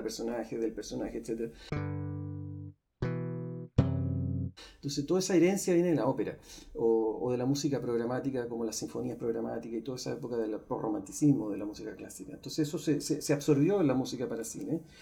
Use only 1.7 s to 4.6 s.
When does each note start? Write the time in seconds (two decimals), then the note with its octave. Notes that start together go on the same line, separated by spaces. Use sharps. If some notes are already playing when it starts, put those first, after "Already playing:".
1.72 G2 D3
3.02 B2 E3
3.78 F#2 C3 E3 F#3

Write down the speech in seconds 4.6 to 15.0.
Entonces toda esa herencia viene de la ópera o, o, de la música programática como las sinfonías programáticas y toda esa época del romanticismo de la música clásica. Entonces eso se, se, absorbió en la música para cine,